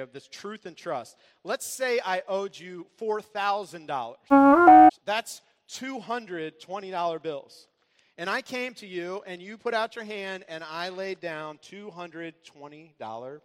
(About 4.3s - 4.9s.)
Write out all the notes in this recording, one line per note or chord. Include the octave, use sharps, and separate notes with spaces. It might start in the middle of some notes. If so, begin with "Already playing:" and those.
Already playing: C#4
F4
D#4 F#5